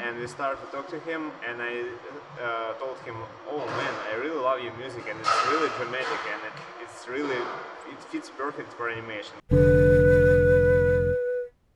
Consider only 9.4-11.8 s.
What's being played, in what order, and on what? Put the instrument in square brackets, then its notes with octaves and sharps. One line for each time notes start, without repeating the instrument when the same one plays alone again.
[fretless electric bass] F1 D3 [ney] B4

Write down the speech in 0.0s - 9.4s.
And we started to talk to him, and I uh, told him, "Oh man, I really love your music, and it's really dramatic, and it, it's really it fits perfect for animation.